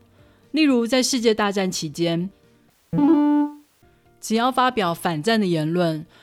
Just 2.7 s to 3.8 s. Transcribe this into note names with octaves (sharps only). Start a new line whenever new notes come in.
E3
D4
C#4
E4
D4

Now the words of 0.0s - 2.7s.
例如，在世界大战期间，